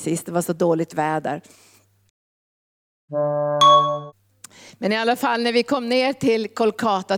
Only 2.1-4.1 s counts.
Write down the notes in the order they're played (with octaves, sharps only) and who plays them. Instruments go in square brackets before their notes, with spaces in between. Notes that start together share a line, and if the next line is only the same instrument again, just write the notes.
[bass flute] D3
[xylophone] C#6